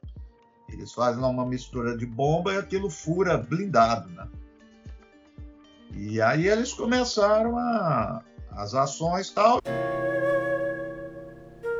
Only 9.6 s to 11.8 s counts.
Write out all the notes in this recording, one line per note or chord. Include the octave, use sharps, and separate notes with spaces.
C3 E3 A#3 F4 C#5
A#4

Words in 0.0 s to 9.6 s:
Eles fazem lá uma mistura de bomba e aquilo fura blindado, né? E aí eles começaram a, as ações tal.